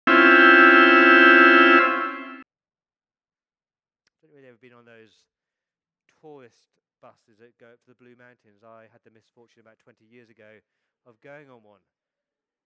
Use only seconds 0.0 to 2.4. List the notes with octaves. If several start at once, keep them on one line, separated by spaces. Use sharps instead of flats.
C4 C#4 E4 F4 E5 G5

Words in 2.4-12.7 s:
If you've ever been on those tourist buses that go up to the Blue Mountains. I had the misfortune about 20 years ago of going on one.